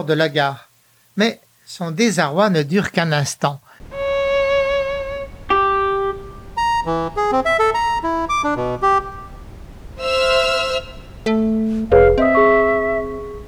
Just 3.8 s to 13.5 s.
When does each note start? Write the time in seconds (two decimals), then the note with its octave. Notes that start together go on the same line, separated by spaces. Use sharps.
3.96 C#5
5.50 G4
6.57 A#5
6.85 E3
7.17 G#4
7.32 C4
7.46 E5
7.59 A4
7.74 A#5
8.04 E4
8.29 D6
8.44 D4
8.56 B2
8.82 G4
10.02 C5 E5 E6 F6
11.26 A3
11.92 F1 G#4 B4 C#5 F5
12.18 C4 D#5 E5 D#6
12.35 G#4 C#6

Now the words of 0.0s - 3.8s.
de la gare. Mais son désarroi ne dure qu'un instant.